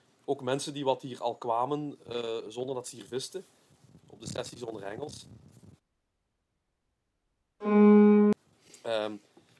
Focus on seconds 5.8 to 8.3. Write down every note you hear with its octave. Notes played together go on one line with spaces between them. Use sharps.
G#3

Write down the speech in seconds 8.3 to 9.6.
Um,